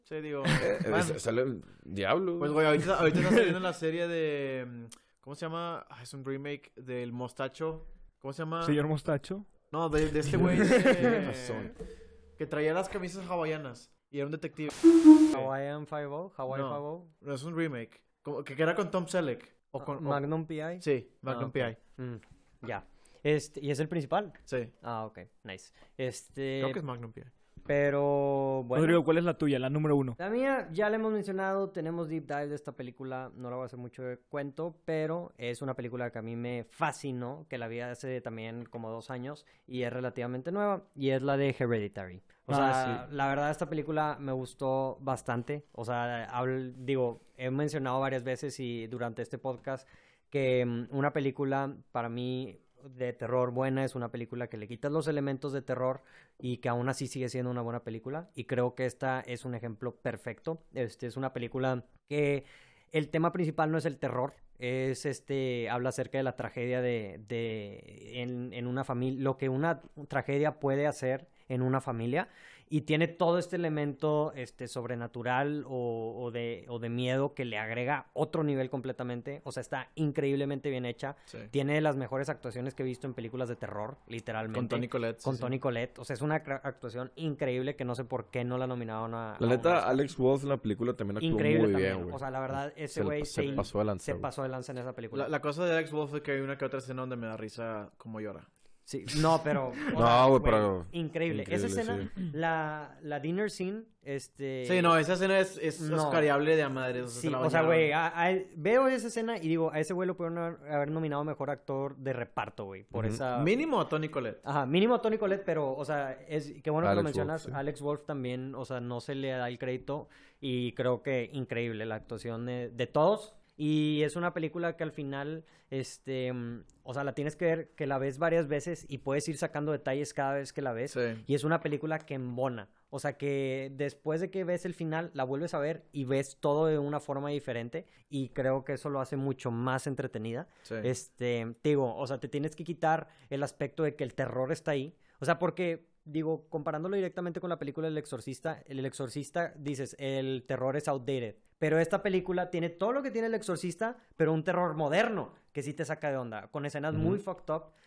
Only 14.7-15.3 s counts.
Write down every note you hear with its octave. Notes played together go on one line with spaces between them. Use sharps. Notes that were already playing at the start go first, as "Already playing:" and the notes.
E4
D#4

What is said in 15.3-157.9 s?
Hawaiian Five-O, Hawaii No. Five-O, No, es un remake. Como que era con Tom Selleck. O con, o- Magnum PI. Sí, Magnum Ah. PI. Mm, ya. Este, y es el principal. Sí. Ah, ok, nice. Este, Creo que es Magnum PI. pero bueno. Rodrigo, ¿cuál es la tuya? La número uno. La mía, ya la hemos mencionado, tenemos deep dive de esta película, no la voy a hacer mucho de cuento, pero es una película que a mí me fascinó, que la vi hace también como dos años y es relativamente nueva, y es la de Hereditary. O Ah, sea, la verdad esta película me gustó bastante, o sea, digo, he mencionado varias veces y durante este podcast que mm, una película para mí de terror buena es una película que le quitas los elementos de terror y que aún así sigue siendo una buena película y creo que esta es un ejemplo perfecto. Este es una película que el tema principal no es el terror es este habla acerca de la tragedia de, de en, en una familia lo que una tragedia puede hacer en una familia y tiene todo este elemento este sobrenatural o, o de, o de miedo que le agrega otro nivel completamente o sea está increíblemente bien hecha Sí. tiene las mejores actuaciones que he visto en películas de terror literalmente Con Toni Collette, sí, con sí. Toni Collette o sea es una actuación increíble que no sé por qué no la nominaron a La neta. Alex Wolff en la película también actuó increíble muy también bien, güey. o sea la verdad ese Se- güey se pasó de lanza, se pasó de lanza en esa película La, la cosa de Alex Wolf es que hay una que otra escena donde me da risa como llora. Sí, no, pero. No, güey, pero- Increíble. Esa escena, la, la dinner scene, este. Sí, no, esa escena es, es no. oscariable de a madre. O sea, Sí, o sea, güey, veo esa escena y digo, a ese güey lo pudieron haber- nominado mejor actor de reparto, güey, por esa... Mínimo a Tony Collette. Ajá, mínimo a Tony Collette, pero, o sea, es qué bueno que lo mencionas. Sí. Alex Wolf también, o sea, no se le da el crédito y creo que increíble la actuación de, de todos. Y es una película que al final, este, mm, o sea, la tienes que ver, que la ves varias veces y puedes ir sacando detalles cada vez que la ves. Sí. Y es una película que embona. O sea, que después de que ves el final, la vuelves a ver y ves todo de una forma diferente. Y creo que eso lo hace mucho más entretenida. Sí. Este, te digo, o sea, te tienes que quitar el aspecto de que el terror está ahí. O sea, porque, digo, comparándolo directamente con la película El Exorcista, El Exorcista, dices, el terror es outdated. Pero esta película tiene todo lo que tiene El Exorcista, pero un terror moderno, que sí te saca de onda, con escenas muy fucked up.